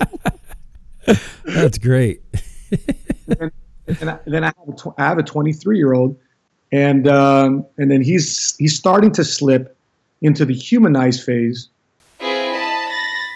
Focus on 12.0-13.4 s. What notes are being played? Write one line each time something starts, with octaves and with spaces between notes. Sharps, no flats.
C4 E4 F4 G#4 B4
D#5 A5 B5
B5 A6 A#6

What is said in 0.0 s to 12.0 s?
That's great. and, and I, then I have a tw- I have a 23 year old, and um, and then he's he's starting to slip into the humanized phase,